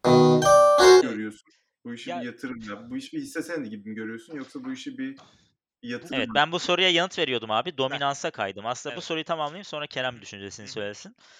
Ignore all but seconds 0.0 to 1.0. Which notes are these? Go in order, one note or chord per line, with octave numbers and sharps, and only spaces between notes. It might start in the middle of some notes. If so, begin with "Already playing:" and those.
B2 D#3
D5 G5
C#4 F#4 A#4 C5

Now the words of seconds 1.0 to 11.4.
görüyorsun? Bu işi Ya- bir yatırım ya. Bu işi bir hisse senedi gibi mi görüyorsun yoksa bu işi bir, yatırım Evet mı? ben bu soruya yanıt veriyordum abi. Dominansa kaydım. Aslında bu Evet. soruyu tamamlayayım sonra Kerem düşüncesini söylesin.